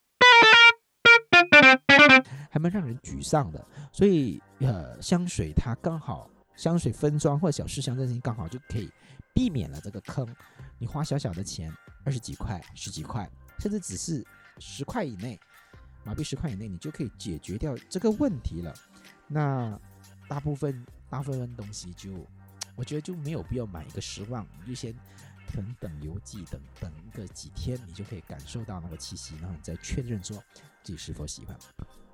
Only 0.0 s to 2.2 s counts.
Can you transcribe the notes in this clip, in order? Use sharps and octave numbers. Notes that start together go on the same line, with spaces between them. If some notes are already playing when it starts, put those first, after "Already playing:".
B4
A#4
A4
A#4
A#4
F4
D4
C4
C#4
D4
C4